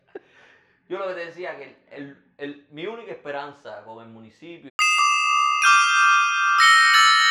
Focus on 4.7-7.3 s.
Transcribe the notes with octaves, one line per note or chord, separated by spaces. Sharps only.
D#6 C7 E7
D6
D6 F6 G6 D#7
E6 A#6 C#7 G7
E6 A6 F#7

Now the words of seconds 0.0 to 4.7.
yo lo que te decía, que el- el- el- mi única esperanza con el municipio